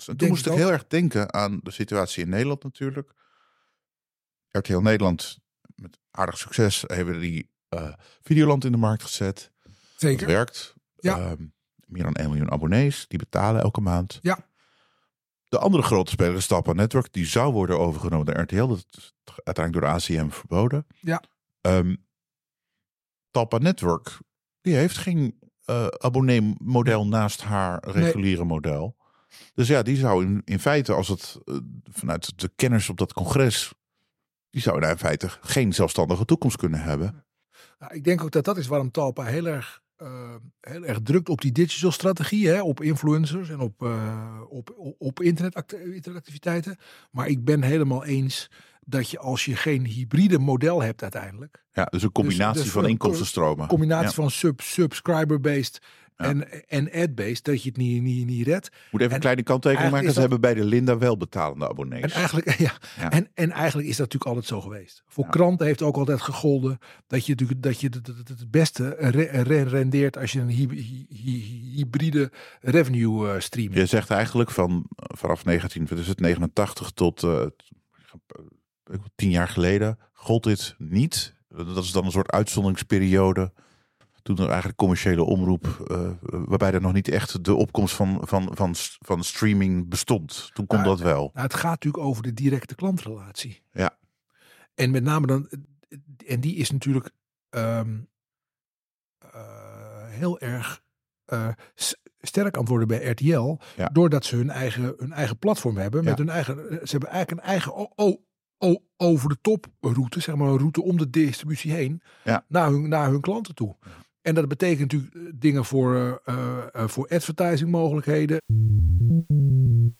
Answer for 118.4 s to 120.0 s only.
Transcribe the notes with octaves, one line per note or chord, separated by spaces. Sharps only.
A2
G#2
E2
F2
A#2
E3
D3
C#3
C3
B2
A#2